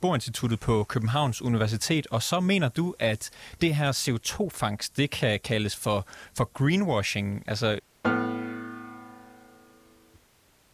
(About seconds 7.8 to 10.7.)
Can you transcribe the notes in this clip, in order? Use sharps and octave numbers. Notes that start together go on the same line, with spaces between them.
A2 B3 F6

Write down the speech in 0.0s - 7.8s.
Bohr Instituttet på Københavns Universitet, og så mener du, at det her CO2-fangst, det kan kaldes for, for greenwashing. Altså,